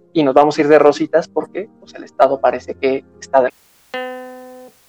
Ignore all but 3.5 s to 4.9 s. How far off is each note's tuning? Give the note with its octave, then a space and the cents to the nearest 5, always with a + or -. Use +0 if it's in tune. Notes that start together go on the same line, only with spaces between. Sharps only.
B3 +45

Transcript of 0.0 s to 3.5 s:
y nos vamos a ir de rositas porque pues, el Estado parece que está de